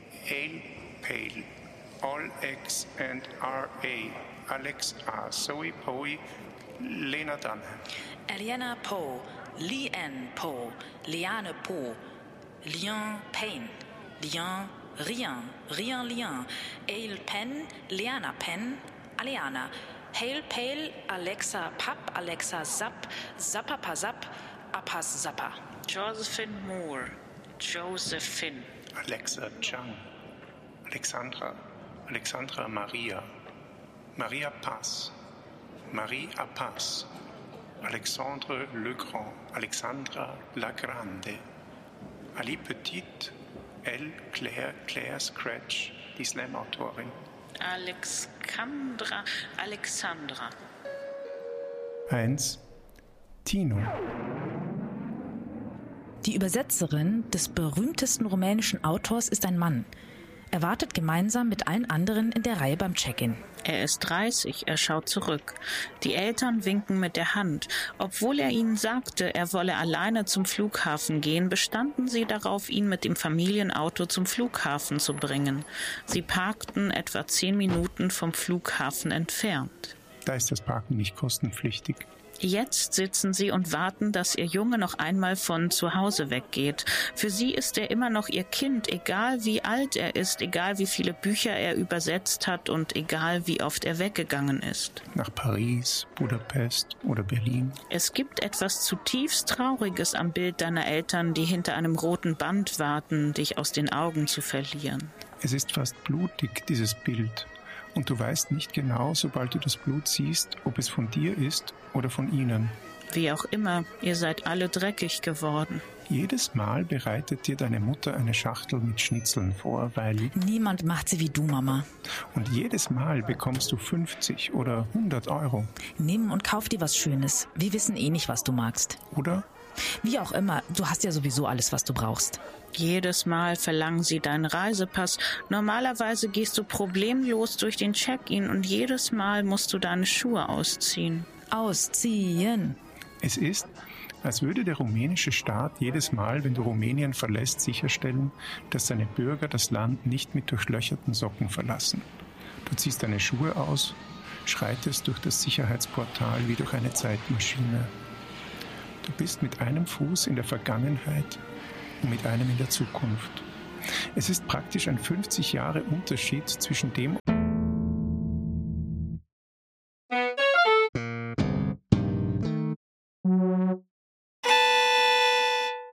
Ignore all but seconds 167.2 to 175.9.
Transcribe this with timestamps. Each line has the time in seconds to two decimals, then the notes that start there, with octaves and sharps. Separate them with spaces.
167.27 D#1 E2 A3
170.12 B3
170.38 C#5
170.54 F5
170.66 A4
170.95 A#2
171.38 G1 C2 F2 G#2
171.92 A#1 G2 C3 D#3
172.42 D#3 A3
173.25 F#3
174.44 B4 A5